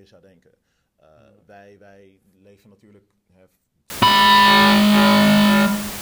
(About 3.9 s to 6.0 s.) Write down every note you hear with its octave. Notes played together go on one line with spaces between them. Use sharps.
G#3 B5